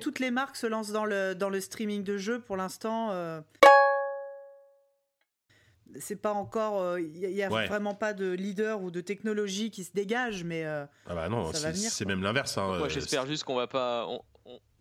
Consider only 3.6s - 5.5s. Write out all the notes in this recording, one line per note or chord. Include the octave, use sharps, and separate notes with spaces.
C#5 G#5